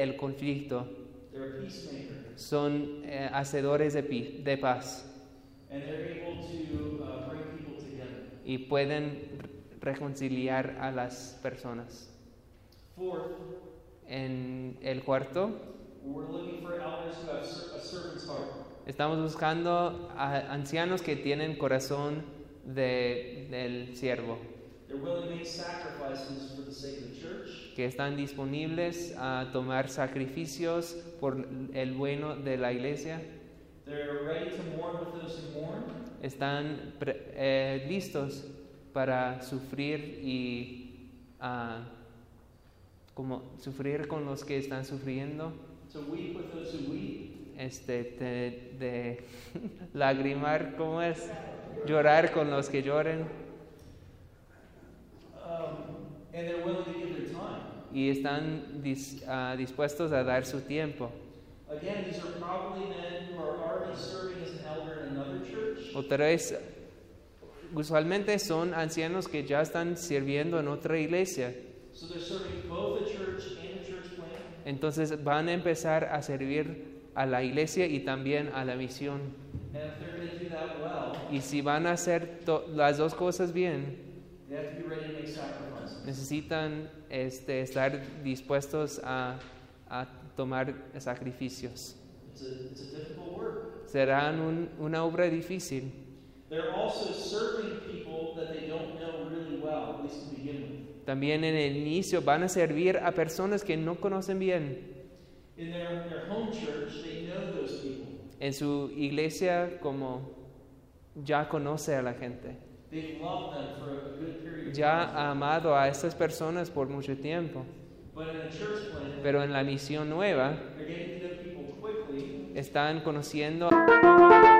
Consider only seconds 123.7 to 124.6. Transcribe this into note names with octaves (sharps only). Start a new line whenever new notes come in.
E4
A#4
F4
F4
A4
A4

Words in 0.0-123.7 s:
el conflicto. Son eh, hacedores de, de paz. Y pueden reconciliar a las personas. En el cuarto, estamos buscando a ancianos que tienen corazón de- del siervo, que están disponibles a tomar sacrificios por el bueno de la iglesia, están pre- eh, listos para sufrir y ah, como sufrir con los que están sufriendo, to weep with those who weep, este, de, de lagrimar, ¿cómo es? Llorar con los que lloren um, and they're willing to give their time. y están dis- ah, dispuestos a dar su tiempo. Again, these are probably men who are already serving as an elder in another church. Otra vez, usualmente son ancianos que ya están sirviendo en otra iglesia, So they're serving both the church and the church plant. entonces van a empezar a servir a la iglesia y también a la misión. Y si van a hacer las dos cosas bien, they have to be ready to make sacrifices. necesitan este, estar dispuestos a, a tomar sacrificios. It's a, it's a difficult work. Serán un- una obra difícil. They're also serving people that they don't know really well, at least to begin with. También en el inicio van a servir a personas que no conocen bien. In their, their home church, they know those people. En su iglesia como ya conoce a la gente. Ya ha amado a estas personas por mucho tiempo. Pero en la misión nueva están conociendo